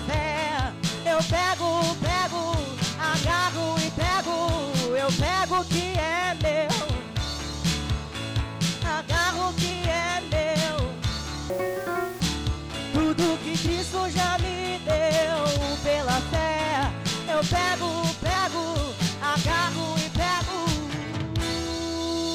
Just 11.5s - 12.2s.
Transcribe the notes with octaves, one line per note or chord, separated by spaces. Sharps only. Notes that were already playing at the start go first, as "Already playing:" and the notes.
Already playing: A#2 F#3
F#4
G4
F4
F#4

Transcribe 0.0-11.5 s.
fé. Eu pego, pego, agarro e pego. Eu pego o que é meu, agarro o que é meu.